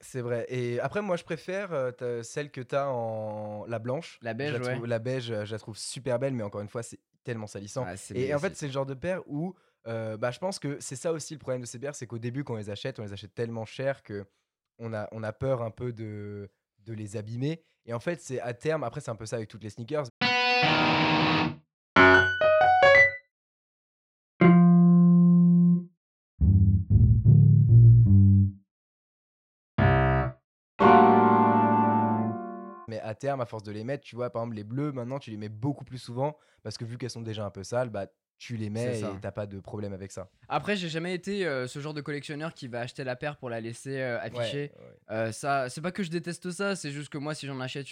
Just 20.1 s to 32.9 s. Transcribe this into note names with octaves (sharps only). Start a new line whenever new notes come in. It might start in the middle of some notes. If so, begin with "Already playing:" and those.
B3
E2 D#3
F#2
F#6
D#5
F#5
C#5
B6
F3
E2 G2
A#1 D#2 G#2
A2 D3 F3 G#3
A1 A#2
G2
C2
A2 G3 A#3 D4 F4 F#4 F#5 C#6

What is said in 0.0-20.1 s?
C'est vrai. Et après, moi, je préfère euh, t'as- celle que tu as en la blanche. La beige, Je la ouais. trouve- La beige, euh, je la trouve super belle, mais encore une fois, c'est tellement salissant. Ah, Et en fait, c'est le genre de paire où euh, bah, je pense que c'est ça aussi le problème de ces paires, c'est qu'au début, quand on les achète, on les achète tellement cher que on a, on a peur un peu de, de les abîmer. Et en fait, c'est à terme, après, c'est un peu ça avec toutes les sneakers,